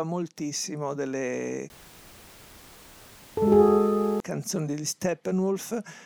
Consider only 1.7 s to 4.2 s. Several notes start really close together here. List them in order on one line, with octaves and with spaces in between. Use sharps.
A4 G#3 F#4 G#4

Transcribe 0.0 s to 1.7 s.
moltissimo delle